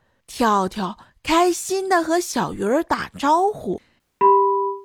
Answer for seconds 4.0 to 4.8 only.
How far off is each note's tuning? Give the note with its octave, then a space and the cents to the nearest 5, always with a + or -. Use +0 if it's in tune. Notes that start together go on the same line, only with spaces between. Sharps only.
G4 +10 B5 +0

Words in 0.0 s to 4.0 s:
跳跳开心地和小鱼儿打招呼。